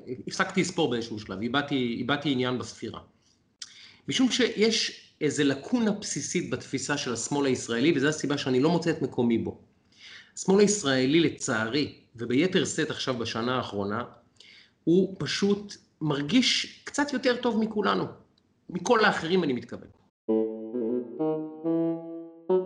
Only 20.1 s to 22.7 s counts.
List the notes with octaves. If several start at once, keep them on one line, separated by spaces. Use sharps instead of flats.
A2
B2
A2
B2
D#3
E3
F#3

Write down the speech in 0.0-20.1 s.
הפסקתי לספור באיזשהו שלב, איבדתי, איבדתי עניין בספירה. משום שיש איזו לקונה בסיסית בתפיסה של השמאל הישראלי, וזו הסיבה שאני לא מוצא את מקומי בו. השמאל הישראלי, לצערי, וביתר שאת עכשיו בשנה האחרונה, הוא פשוט מרגיש קצת יותר טוב מכולנו. מכל האחרים אני מתכוון.